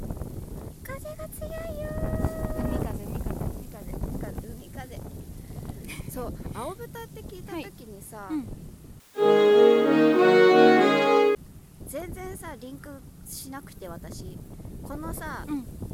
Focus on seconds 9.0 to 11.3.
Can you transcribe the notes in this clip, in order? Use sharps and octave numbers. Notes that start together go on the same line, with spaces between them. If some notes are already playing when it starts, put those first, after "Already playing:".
D#3 G#3 C#4 G#4
D#3 A#3 C#4
D#3 A#3 C#4 D#4
D#3 F#3 A#3 F#4
D#3 A#3 C#4
D#3 G#3 C#4 G#4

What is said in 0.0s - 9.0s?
風が強いよ海風、海風。海風海風海風そう青豚って聞いた時にさ、うん。